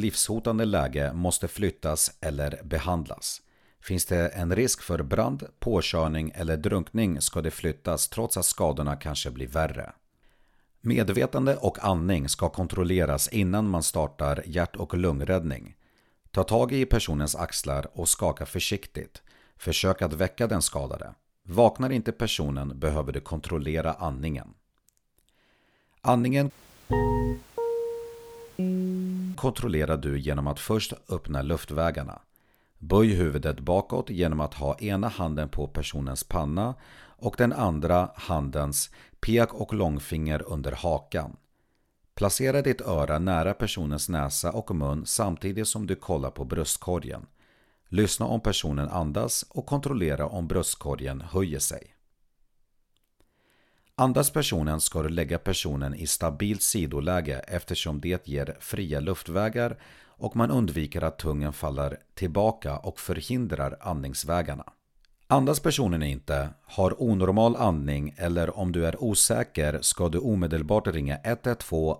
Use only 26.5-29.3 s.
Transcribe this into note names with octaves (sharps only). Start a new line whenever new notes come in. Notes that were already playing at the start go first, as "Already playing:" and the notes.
G#1 B2 B3 G#4 A#5
A#4
F#3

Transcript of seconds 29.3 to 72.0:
kontrollerar du genom att först öppna luftvägarna. Böj huvudet bakåt genom att ha ena handen på personens panna och den andra handens pek och långfinger under hakan. Placera ditt öra nära personens näsa och mun samtidigt som du kollar på bröstkorgen. Lyssna om personen andas och kontrollera om bröstkorgen höjer sig. Andas personen ska du lägga personen i stabilt sidoläge eftersom det ger fria luftvägar och man undviker att tungan faller tillbaka och förhindrar andningsvägarna. Andas personen inte, har onormal andning eller om du är osäker ska du omedelbart ringa 112